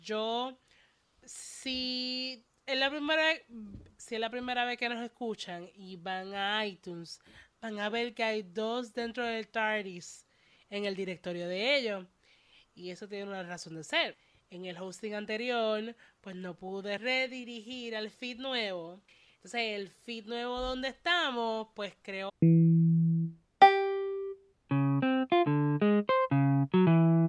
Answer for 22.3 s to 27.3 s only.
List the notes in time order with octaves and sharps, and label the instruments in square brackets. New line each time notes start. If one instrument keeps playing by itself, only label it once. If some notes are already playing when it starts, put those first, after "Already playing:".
[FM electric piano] E3
[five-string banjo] G4
[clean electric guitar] C#3
C4
F4
D3
G#3
C5
C#3
F#3
E3